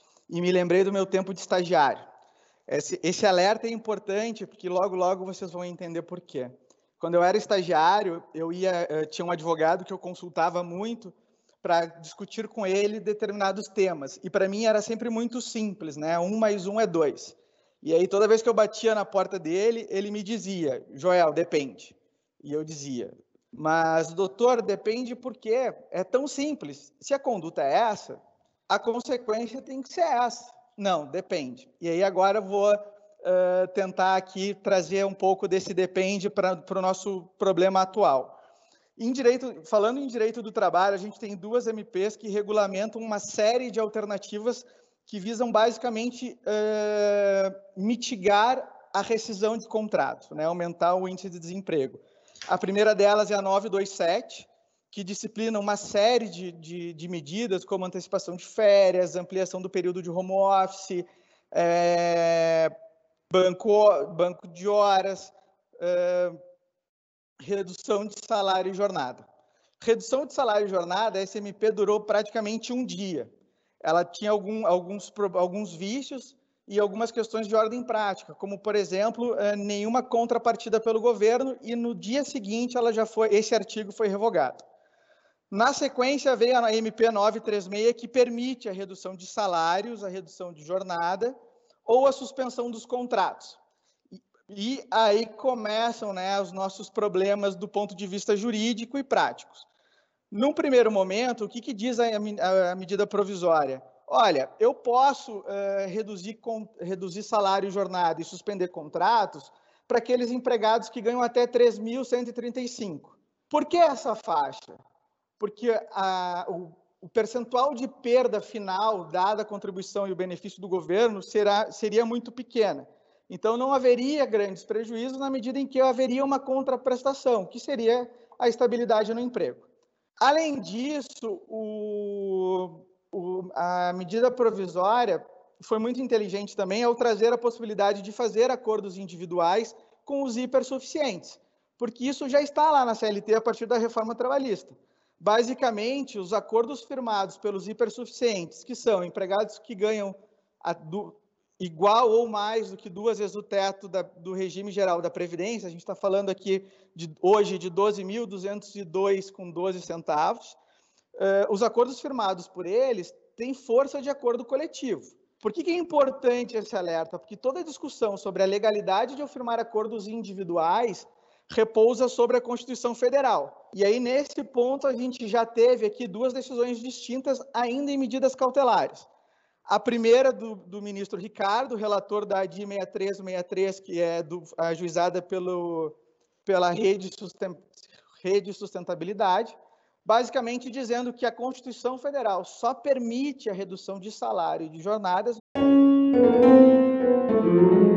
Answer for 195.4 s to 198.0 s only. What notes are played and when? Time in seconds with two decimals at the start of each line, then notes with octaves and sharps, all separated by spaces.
195.55 C#4
196.13 B3
196.23 A#3
196.33 B3
196.42 C4
197.00 B3
197.29 A3
197.43 F3
197.58 F#3
197.72 G#3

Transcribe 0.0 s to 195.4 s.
e me lembrei do meu tempo de estagiário. Esse, esse alerta é importante porque logo, logo vocês vão entender por quê. Quando eu era estagiário, eu ia, eu tinha um advogado que eu consultava muito para discutir com ele determinados temas. E para mim era sempre muito simples, né? Um mais um é dois. E aí toda vez que eu batia na porta dele, ele me dizia, Joel, depende. E eu dizia, mas doutor, depende porque é tão simples. Se a conduta é essa, a consequência tem que ser essa. Não, depende. E aí agora eu vou uh, tentar aqui trazer um pouco desse depende para o nosso problema atual. Em direito, falando em direito do trabalho, a gente tem duas MPs que regulamentam uma série de alternativas que visam basicamente uh, mitigar a rescisão de contrato, né, aumentar o índice de desemprego. A primeira delas é a 927, que disciplina uma série de, de, de medidas, como antecipação de férias, ampliação do período de home office, é, banco, banco de horas, é, redução de salário e jornada. Redução de salário e jornada, a SMP durou praticamente um dia. Ela tinha algum, alguns, alguns vícios e algumas questões de ordem prática, como, por exemplo, é, nenhuma contrapartida pelo governo, e no dia seguinte ela já foi, esse artigo foi revogado. Na sequência, veio a MP 936, que permite a redução de salários, a redução de jornada ou a suspensão dos contratos. E aí começam né, os nossos problemas do ponto de vista jurídico e práticos. Num primeiro momento, o que, que diz a, a, medida provisória? Olha, eu posso uh, reduzir, com, reduzir salário e jornada e suspender contratos para aqueles empregados que ganham até 3.135. Por que essa faixa? Porque a, o, o percentual de perda final, dada a contribuição e o benefício do governo, será, seria muito pequena. Então, não haveria grandes prejuízos na medida em que haveria uma contraprestação, que seria a estabilidade no emprego. Além disso, o, o, a medida provisória foi muito inteligente também ao trazer a possibilidade de fazer acordos individuais com os hipersuficientes, porque isso já está lá na CLT a partir da reforma trabalhista. Basicamente, os acordos firmados pelos hipersuficientes, que são empregados que ganham igual ou mais do que duas vezes o teto da, do regime geral da Previdência, a gente está falando aqui de, hoje de 12.202 com 12 centavos, uh, os acordos firmados por eles têm força de acordo coletivo. Por que, que é importante esse alerta? Porque toda discussão sobre a legalidade de eu firmar acordos individuais repousa sobre a Constituição Federal. E aí, nesse ponto, a gente já teve aqui duas decisões distintas, ainda em medidas cautelares. A primeira do, do ministro Ricardo, relator da ADI 6363, que é do, ajuizada pelo, pela rede, susten, rede Sustentabilidade, basicamente dizendo que a Constituição Federal só permite a redução de salário e de jornadas